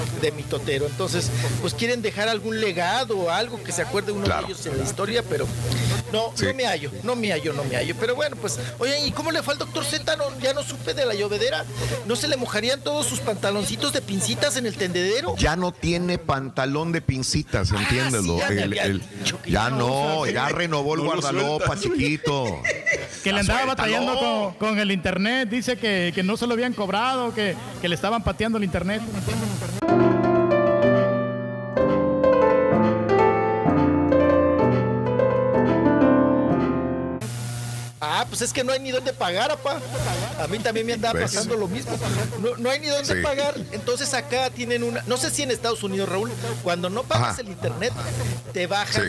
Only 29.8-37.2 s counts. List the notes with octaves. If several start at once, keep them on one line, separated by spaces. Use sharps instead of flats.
E4
B2 G3 F4
E4
E4
F4
E5
D5
E5
B2 G3 D5
E2 D3 G3 C5
C5
B4
A4
B4
A2 F3
G4
A4
F2 D3 F3
C5
D5
C5
B2 G3 A4
B4
C5
B4
E2 B2 G3 A4
E4
D4
C4
E2 C3 F3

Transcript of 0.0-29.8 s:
de mi totero. Entonces, pues quieren dejar algún legado o algo que se acuerde uno Claro. de ellos en la historia, pero no, Sí. no me hallo, no me hallo, no me hallo. Pero bueno, pues, oye, ¿y cómo le fue al doctor? No, ya no supe de la llovedera. ¿No se le mojarían todos sus pantaloncitos de pincitas en el tendedero? Ya no tiene pantalón de pincitas, entiéndelo. Ah, sí, ya El- ya no ya renovó el No lo guardalopa, chiquito. Que le andaba batallando con, con el internet. Dice que, que no se lo habían cobrado, que, que le estaban pateando el internet.